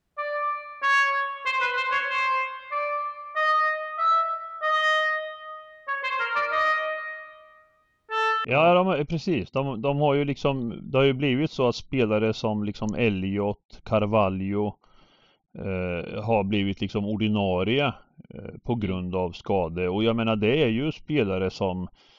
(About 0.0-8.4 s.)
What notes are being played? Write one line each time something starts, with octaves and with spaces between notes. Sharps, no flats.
D5
C#5
C5
B4
C5
C#5
C5
D5
D#5
E5
D#5
C#5
C5
A#4
D5
D#5
A4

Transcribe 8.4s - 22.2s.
Ja, de, precis. De, de har ju liksom, det har ju blivit så att spelare som liksom Elliot, Carvalho eh, har blivit liksom ordinarie eh, på grund av skador. Och jag menar det är ju spelare som